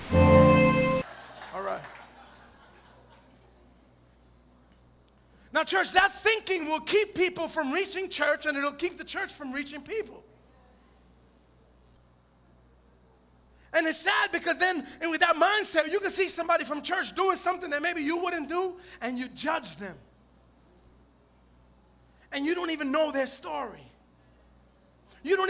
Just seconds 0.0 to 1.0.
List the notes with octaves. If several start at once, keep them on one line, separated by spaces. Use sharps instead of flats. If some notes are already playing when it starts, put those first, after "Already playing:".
F2 D3 A3 C4 C5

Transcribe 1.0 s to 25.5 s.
All right. Now, church, that thinking will keep people from reaching church and it'll keep the church from reaching people. And it's sad because then, and with that mindset, you can see somebody from church doing something that maybe you wouldn't do, and you judge them. And you don't even know their story. You don't